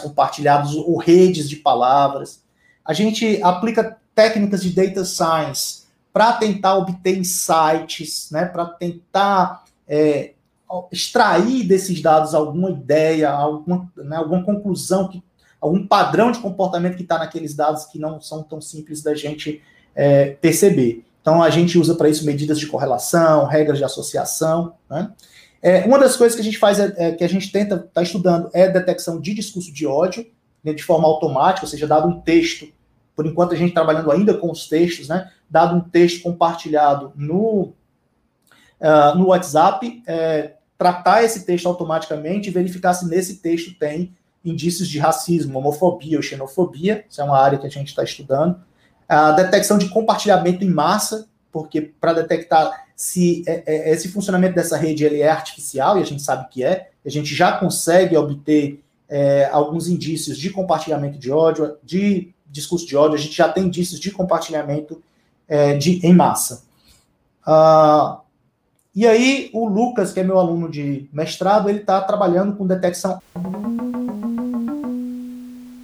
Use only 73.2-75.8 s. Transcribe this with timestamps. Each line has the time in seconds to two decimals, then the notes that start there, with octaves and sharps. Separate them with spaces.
73.36 F3
73.45 F#3
73.54 G#3
73.64 A#3
73.79 B3
73.94 B3
74.08 G#3
74.23 A#3
74.38 B3
74.54 A#3
74.68 D4
74.84 B3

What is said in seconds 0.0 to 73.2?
compartilhadas ou redes de palavras. A gente aplica técnicas de data science para tentar obter insights, né, para tentar é, extrair desses dados alguma ideia, alguma, né, alguma conclusão, que, algum padrão de comportamento que está naqueles dados que não são tão simples da gente é, perceber. Então, a gente usa para isso medidas de correlação, regras de associação. Né? É, uma das coisas que a gente faz, é, é que a gente tenta estar tá estudando, é detecção de discurso de ódio, né, de forma automática, ou seja, dado um texto, por enquanto a gente trabalhando ainda com os textos, né, dado um texto compartilhado no, uh, no WhatsApp, é, tratar esse texto automaticamente e verificar se nesse texto tem indícios de racismo, homofobia ou xenofobia, isso é uma área que a gente está estudando a detecção de compartilhamento em massa, porque para detectar se é, é, esse funcionamento dessa rede ele é artificial, e a gente sabe que é, a gente já consegue obter é, alguns indícios de compartilhamento de ódio, de discurso de ódio, a gente já tem indícios de compartilhamento é, de, em massa. Uh, e aí, o Lucas, que é meu aluno de mestrado, ele está trabalhando com detecção